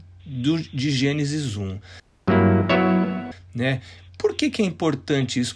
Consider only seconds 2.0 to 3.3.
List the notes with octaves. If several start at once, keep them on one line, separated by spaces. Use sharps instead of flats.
G2 F#3 A#3 E4
F#3 B3 E4 C#5 E5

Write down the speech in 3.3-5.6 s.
Né? Por que, que é importante isso?